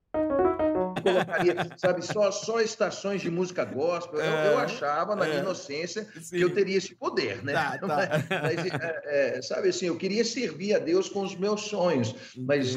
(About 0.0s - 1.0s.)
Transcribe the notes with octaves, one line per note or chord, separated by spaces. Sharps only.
D#4
C#4
F#4
E4
D#4
F#3